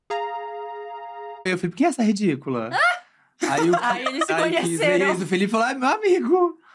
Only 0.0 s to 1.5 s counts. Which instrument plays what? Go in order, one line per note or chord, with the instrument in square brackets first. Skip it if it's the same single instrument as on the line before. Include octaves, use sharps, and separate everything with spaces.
[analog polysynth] G#4 F5 A#5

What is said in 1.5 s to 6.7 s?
E eu falei, por que essa ridícula? Aí, o, Aí eles se aí conheceram. ex do Felipe falou, ah, meu amigo.